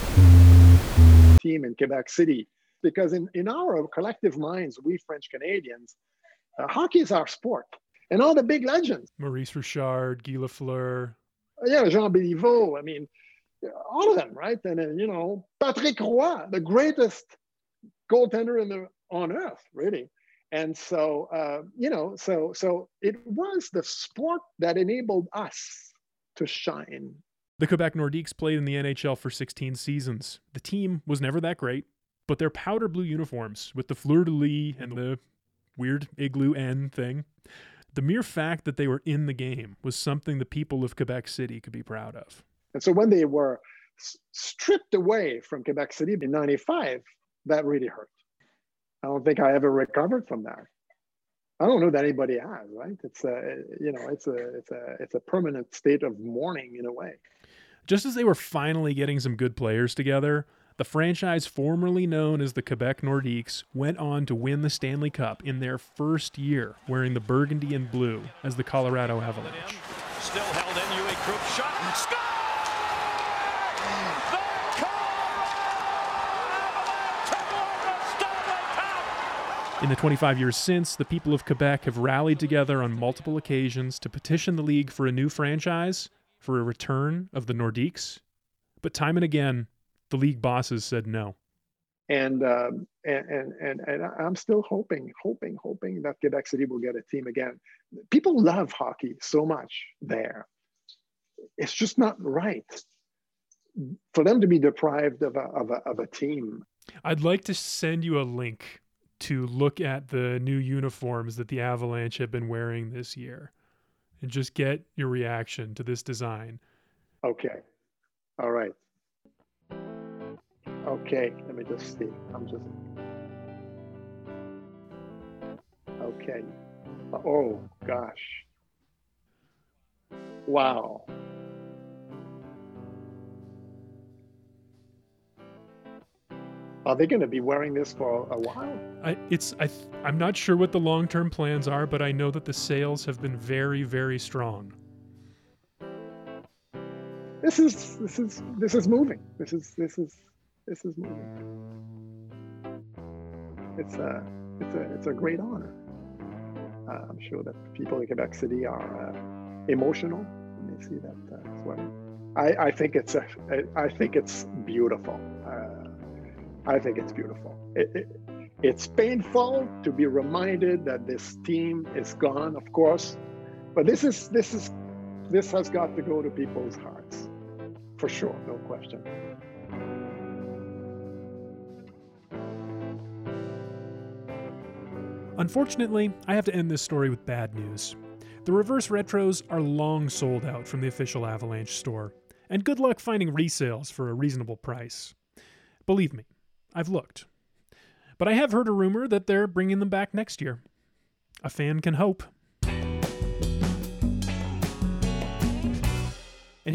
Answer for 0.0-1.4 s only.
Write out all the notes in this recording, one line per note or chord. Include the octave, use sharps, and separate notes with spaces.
F#2
F2
E2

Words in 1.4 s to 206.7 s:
team in Quebec City because, in, in our collective minds, we French Canadians, uh, hockey is our sport. And all the big legends, Maurice Richard, Guy Lafleur, yeah, Jean Béliveau, I mean, all of them, right? And then, you know, Patrick Roy, the greatest goaltender in the, on earth, really. And so, uh, you know, so so it was the sport that enabled us to shine. The Quebec Nordiques played in the NHL for 16 seasons. The team was never that great, but their powder blue uniforms with the fleur de lis and the weird igloo N thing, the mere fact that they were in the game was something the people of Quebec City could be proud of. And so when they were stripped away from Quebec City in 95, that really hurt. I don't think I ever recovered from that. I don't know that anybody has, right? It's a, you know, it's a, it's a, it's a permanent state of mourning in a way. Just as they were finally getting some good players together, the franchise formerly known as the Quebec Nordiques went on to win the Stanley Cup in their first year, wearing the burgundy and blue as the Colorado Avalanche. Still held in. Uwe Krupp shot. Score! In the 25 years since, the people of Quebec have rallied together on multiple occasions to petition the league for a new franchise, for a return of the Nordiques. But time and again, the league bosses said no. And, um, and, and, and, and I'm still hoping, hoping, hoping that Quebec City will get a team again. People love hockey so much there. It's just not right for them to be deprived of a, of a, of a team. I'd like to send you a link to look at the new uniforms that the Avalanche have been wearing this year and just get your reaction to this design. Okay. All right. Okay. Let me just see. I'm just. Okay. Oh, gosh. Wow. Are they going to be wearing this for a while? I, it's I, I'm not sure what the long term plans are, but I know that the sales have been very, very strong. This is this is this is moving. This is this is this is moving. It's a it's a it's a great honor. Uh, I'm sure that people in Quebec City are uh, emotional when they see that uh, sweater. I, I think it's a I think it's beautiful. Uh, I think it's beautiful. It, it, it's painful to be reminded that this team is gone, of course, but this is this is this has got to go to people's hearts, for sure, no question. Unfortunately, I have to end this story with bad news. The reverse retros are long sold out from the official Avalanche store, and good luck finding resales for a reasonable price. Believe me, I've looked. But I have heard a rumor that they're bringing them back next year. A fan can hope. And